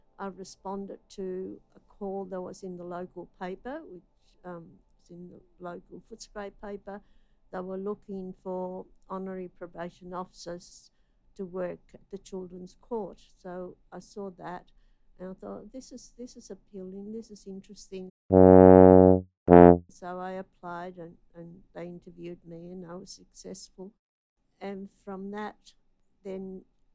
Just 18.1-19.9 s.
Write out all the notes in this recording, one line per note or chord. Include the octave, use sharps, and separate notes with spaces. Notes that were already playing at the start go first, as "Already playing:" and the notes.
F#2
F2